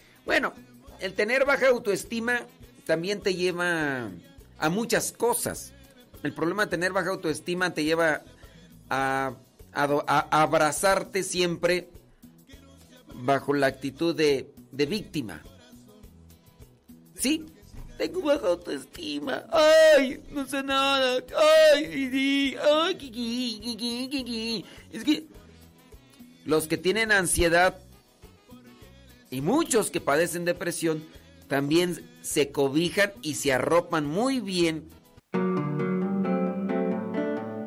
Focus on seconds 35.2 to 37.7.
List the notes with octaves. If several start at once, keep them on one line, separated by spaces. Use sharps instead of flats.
F#3 A#3
D3
F#3 A#3
G2
F#3 A3 C4
G2
F#3 A3 C4
A2
A3 D4
A2